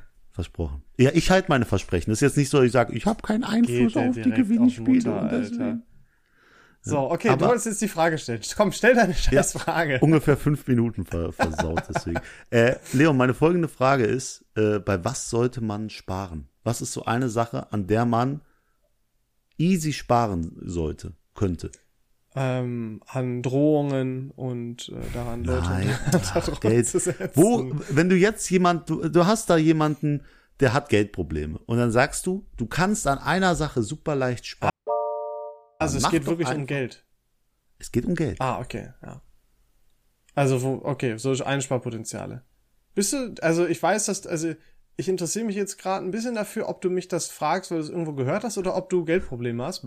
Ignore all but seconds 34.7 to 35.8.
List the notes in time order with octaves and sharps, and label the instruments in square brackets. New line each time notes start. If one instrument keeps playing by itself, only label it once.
[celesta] A4 D5 F5 A#5 D6